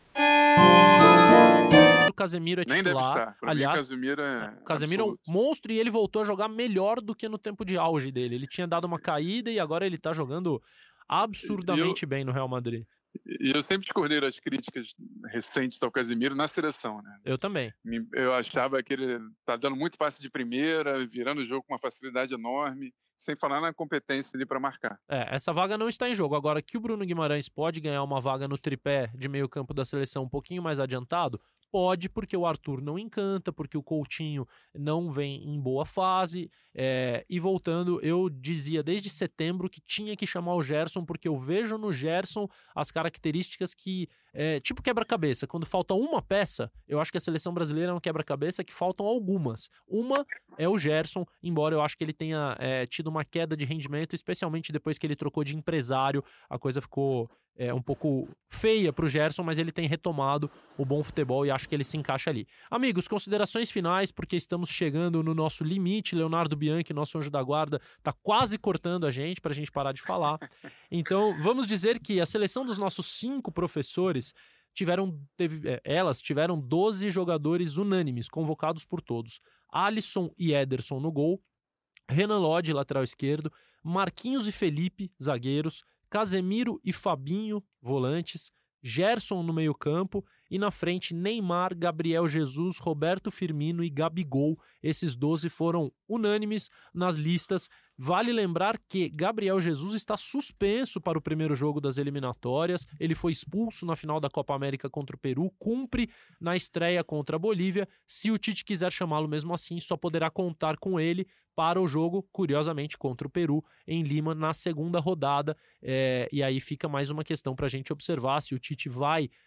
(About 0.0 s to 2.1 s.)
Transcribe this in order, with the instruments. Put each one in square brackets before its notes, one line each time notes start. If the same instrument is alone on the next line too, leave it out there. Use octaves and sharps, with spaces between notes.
[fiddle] D4 G#5
[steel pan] F3 G3 [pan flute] C6
[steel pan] F3 E4 A4 [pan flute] D#6
[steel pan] A#3 E4 F4 [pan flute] D#5
[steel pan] E3 D#4 C5 [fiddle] D5 [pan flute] F#5